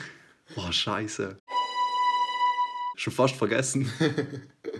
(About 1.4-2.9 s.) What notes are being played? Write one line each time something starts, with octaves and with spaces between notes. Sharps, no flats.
B5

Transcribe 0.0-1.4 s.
Oh, scheiße.